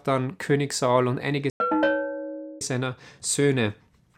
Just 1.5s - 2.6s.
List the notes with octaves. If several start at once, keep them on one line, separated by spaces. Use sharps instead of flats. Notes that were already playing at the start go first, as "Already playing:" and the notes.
B4
D#4
C#5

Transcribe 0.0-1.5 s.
dann König Saul und einige